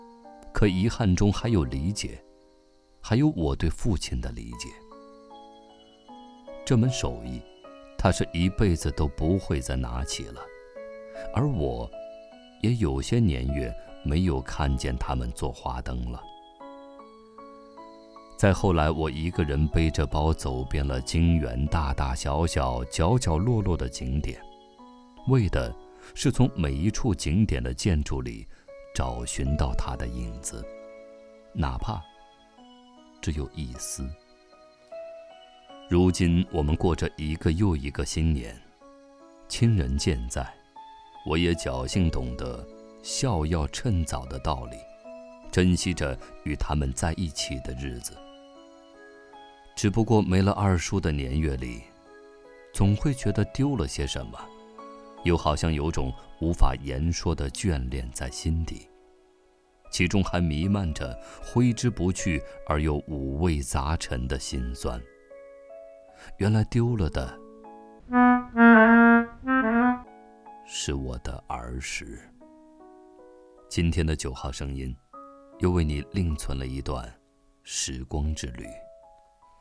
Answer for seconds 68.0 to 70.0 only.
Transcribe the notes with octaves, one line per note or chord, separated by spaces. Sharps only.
B3
A#3
A3
A#3
C4
A3
A#3
B3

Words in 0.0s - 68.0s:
可遗憾中还有理解，还有我对父亲的理解。这门手艺，他是一辈子都不会再拿起了，而我，也有些年月没有看见他们做花灯了。再后来，我一个人背着包走遍了金园大大小小、角角落落的景点，为的是从每一处景点的建筑里找寻到他的影子，哪怕只有一丝。如今我们过着一个又一个新年，亲人健在，我也侥幸懂得孝要趁早的道理，珍惜着与他们在一起的日子。只不过没了二叔的年月里，总会觉得丢了些什么，又好像有种无法言说的眷恋在心底，其中还弥漫着挥之不去而又五味杂陈的心酸。原来丢了的，